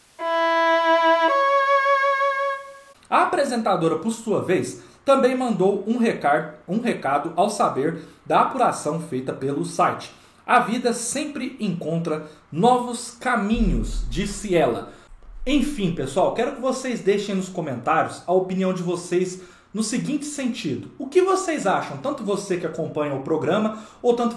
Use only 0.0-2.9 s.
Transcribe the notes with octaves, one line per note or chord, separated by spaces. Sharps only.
E4
C#5